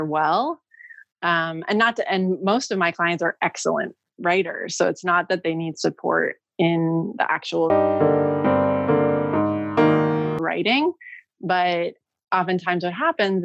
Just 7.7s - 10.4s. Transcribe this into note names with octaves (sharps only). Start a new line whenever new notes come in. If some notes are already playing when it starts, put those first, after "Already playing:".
Already playing: G2 D#4 G4
D3 A#3
G2 C4
D3 A#3
G#2
D#3 A#3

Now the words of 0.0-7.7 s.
well. Um, and not to, and most of my clients are excellent writers. So it's not that they need support in the actual